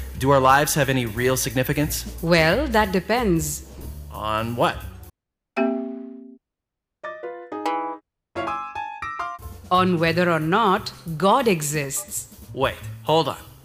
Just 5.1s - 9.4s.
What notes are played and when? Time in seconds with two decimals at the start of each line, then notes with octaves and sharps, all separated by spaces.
5.56 A#3 C4 G4 E5 G5
7.04 D#5 D6 A6
7.23 F4 B4
7.52 D#4 G#4
7.66 E3
8.35 G1 E4 F4 C#5 F5
8.47 G#5 C6 D6 E6
8.75 G#5 A5
9.02 D6 E6 A#6 D7
9.19 F5 C6 D6 F6